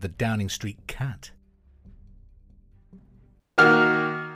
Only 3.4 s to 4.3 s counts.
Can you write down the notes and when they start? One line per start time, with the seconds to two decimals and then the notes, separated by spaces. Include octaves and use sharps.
3.58 D#3 A#3 F#4 F6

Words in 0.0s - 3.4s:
the Downing Street cat?